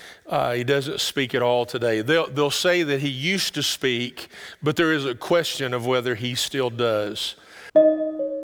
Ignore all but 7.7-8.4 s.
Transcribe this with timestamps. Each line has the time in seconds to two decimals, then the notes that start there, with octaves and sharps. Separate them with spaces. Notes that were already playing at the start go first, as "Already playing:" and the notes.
7.75 D#4 D#5
8.19 C#5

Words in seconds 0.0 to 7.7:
Uh, he doesn't speak at all today. They'll, they'll say that he used to speak, but there is a question of whether he still does.